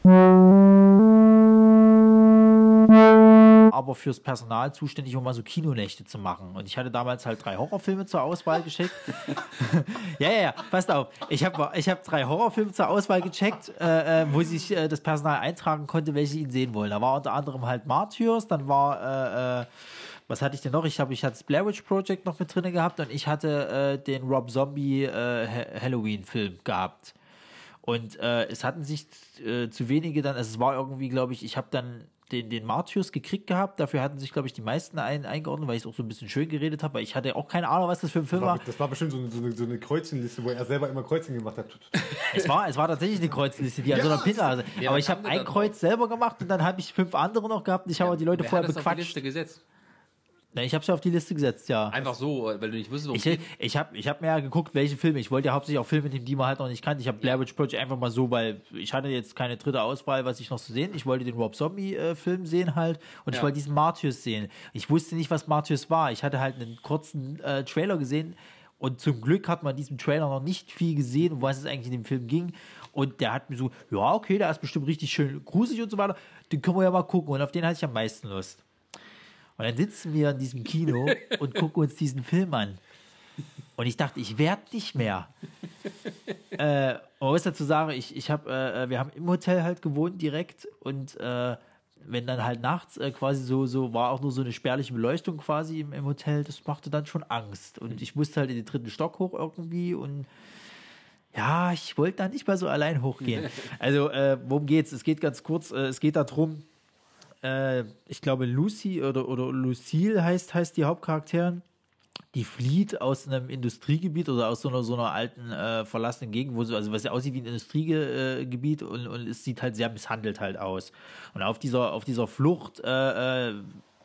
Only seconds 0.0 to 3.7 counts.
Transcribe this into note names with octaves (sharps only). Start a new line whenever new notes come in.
F#3
G3
A3
A3